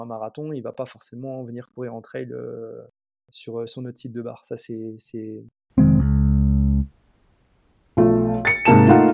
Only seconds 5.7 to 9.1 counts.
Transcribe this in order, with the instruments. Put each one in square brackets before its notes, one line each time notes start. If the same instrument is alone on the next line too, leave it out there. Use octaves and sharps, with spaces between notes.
[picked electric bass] F1 D#3 G#3 C4
C#2
[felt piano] B1 F3 A3
A6 C#7
G#2 C3 A#3 A5 E7
A3 A#3 D#4 F4 F5 F#5